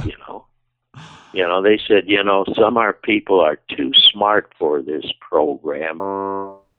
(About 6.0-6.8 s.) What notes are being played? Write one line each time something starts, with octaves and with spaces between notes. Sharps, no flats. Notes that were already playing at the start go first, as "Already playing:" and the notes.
Already playing: G2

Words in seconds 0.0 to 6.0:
You know. You know, they said, you know, some our people are too smart for this program,